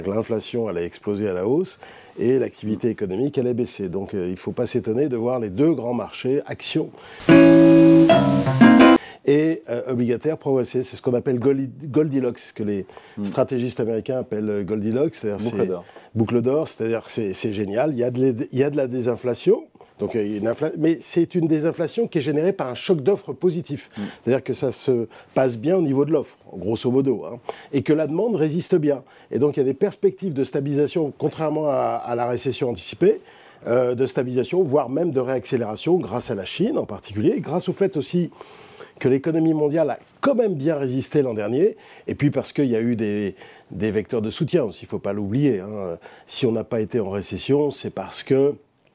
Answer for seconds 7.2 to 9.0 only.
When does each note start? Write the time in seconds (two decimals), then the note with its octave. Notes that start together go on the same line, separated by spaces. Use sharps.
7.29 E3 C#4
8.09 C#2 G2 E5
8.46 C3
8.61 A#3 C4 D#4
8.79 C4 E4 F4 B4 D#5 G5